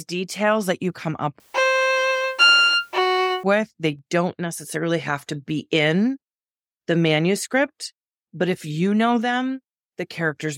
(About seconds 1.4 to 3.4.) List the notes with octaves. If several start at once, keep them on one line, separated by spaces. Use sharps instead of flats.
C5
F6
F#4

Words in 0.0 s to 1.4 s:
details that you come up